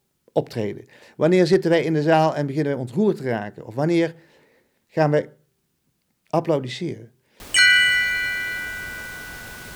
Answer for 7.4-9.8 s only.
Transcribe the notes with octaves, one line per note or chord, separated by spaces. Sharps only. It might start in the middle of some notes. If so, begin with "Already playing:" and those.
F#6 G6 B6 D7 F#7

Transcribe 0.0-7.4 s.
optreden? Wanneer zitten wij in de zaal en beginnen wij ontroerd te raken? Of wanneer gaan wij applaudisseren?